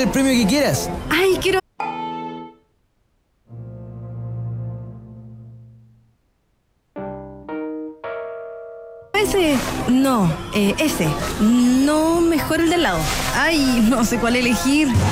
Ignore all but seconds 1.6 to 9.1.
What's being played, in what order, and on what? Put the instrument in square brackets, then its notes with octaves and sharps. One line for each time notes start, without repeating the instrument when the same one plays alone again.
[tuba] E2 [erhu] A4 [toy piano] A5
[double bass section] C2 A#2 F3 A3
[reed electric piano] C2 G3 D4
D#4 A#4
A#4 C#5 D#5 E5 D6 F6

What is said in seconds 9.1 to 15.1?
ese! No, eh, ese. No, mejor el del lado. ¡Ay, no sé cuál elegir!